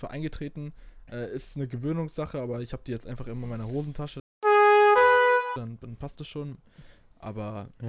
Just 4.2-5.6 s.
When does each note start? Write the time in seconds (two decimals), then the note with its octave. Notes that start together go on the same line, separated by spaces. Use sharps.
4.45 G#4
4.96 B4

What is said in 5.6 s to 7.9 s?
dann, dann passt es schon. Aber ja.